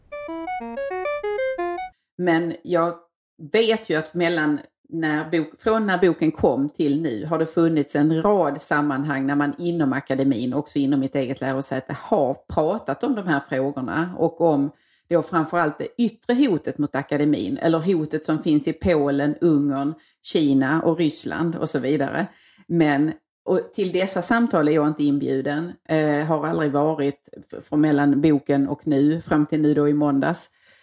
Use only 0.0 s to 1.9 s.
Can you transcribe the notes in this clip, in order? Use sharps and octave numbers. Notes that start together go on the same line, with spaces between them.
D5
E4
F#5
A#3
C#5
F#4
D5
G#4
C5
F4
F#5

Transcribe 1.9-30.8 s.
Men jag vet ju att mellan när bok, från när boken kom till nu har det funnits en rad sammanhang när man inom akademin, också inom mitt eget lärosäte, har pratat om de här frågorna och om då framförallt det yttre hotet mot akademin eller hotet som finns i Polen, Ungern, Kina och Ryssland och så vidare. Men och till dessa samtal är jag inte inbjuden, eh, har aldrig varit från mellan boken och nu, fram till nu då i måndags.